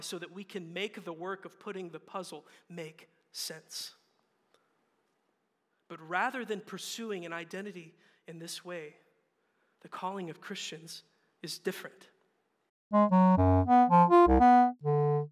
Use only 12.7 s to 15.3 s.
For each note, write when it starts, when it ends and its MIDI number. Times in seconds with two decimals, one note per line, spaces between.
12.93 13.05 56
13.12 13.33 54
13.38 13.61 42
13.66 13.84 59
13.89 14.04 53
14.10 14.24 65
14.28 14.37 36
14.40 14.67 59
14.83 15.20 50